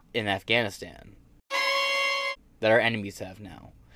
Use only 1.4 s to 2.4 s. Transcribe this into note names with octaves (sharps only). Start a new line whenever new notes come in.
C#5 C6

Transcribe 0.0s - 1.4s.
in Afghanistan